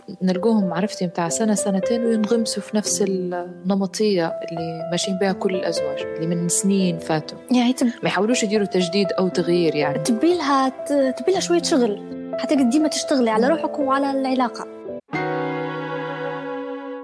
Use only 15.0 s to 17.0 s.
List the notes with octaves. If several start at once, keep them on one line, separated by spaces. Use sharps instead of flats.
D#3 C#4 F#4 B4 C7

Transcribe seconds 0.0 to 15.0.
نلقوهم عرفتي متاع سنة سنتين وينغمسوا في نفس النمطية اللي ماشيين بها كل الأزواج اللي من سنين فاتوا. يعني تب... ما يحاولوش يديروا تجديد أو تغيير يعني. تبي لها تبي لها شوية شغل. حتى ديما تشتغلي على روحك وعلى العلاقة.